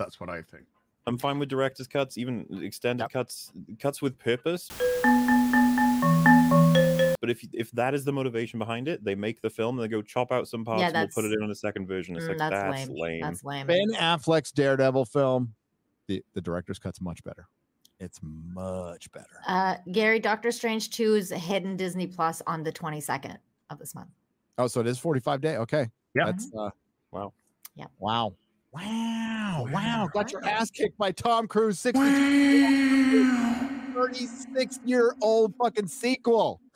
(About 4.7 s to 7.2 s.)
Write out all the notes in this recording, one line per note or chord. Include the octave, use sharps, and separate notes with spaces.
B4
B3
B3
B3
B3
E3
B3
E3
C5
C5